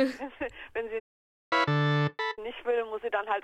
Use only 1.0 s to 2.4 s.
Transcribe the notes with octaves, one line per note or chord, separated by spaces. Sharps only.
E4 B4 C#5 F5 B5
D3 A4
A4 B5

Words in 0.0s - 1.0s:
wenn sie